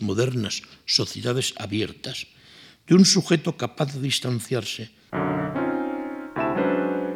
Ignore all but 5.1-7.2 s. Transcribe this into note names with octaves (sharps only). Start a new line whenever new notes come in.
B1 F#2 D3
C4 C#4 D#4 F4
D2 C3 E4 E5 A5 E7
F#3 G#3 C#4 D4 B4 C5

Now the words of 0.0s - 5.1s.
modernas sociedades abiertas, de un sujeto capaz de distanciarse